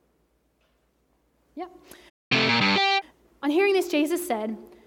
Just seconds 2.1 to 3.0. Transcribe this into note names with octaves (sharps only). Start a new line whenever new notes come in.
C3 A3
A#2
G2
G4 G5